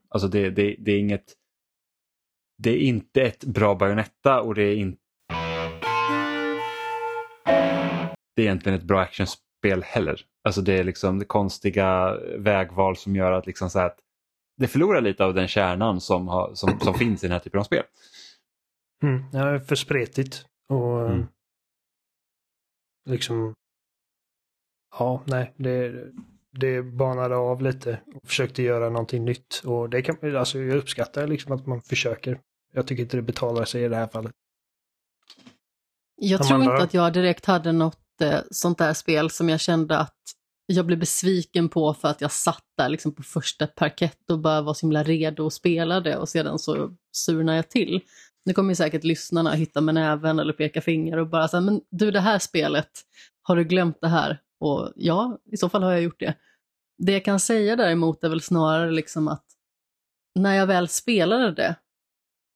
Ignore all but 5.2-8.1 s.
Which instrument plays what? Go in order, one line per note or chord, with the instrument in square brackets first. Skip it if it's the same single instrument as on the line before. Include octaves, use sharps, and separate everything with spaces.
[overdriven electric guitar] E2 B4
[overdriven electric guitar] A#4 C6 [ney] A5
[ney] D4
A5
[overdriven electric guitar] F2 E3 [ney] C#4 [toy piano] C#5 E5 G#5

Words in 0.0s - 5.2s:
Alltså det, det, det är inget... Det är inte ett bra Bayonetta och det är inte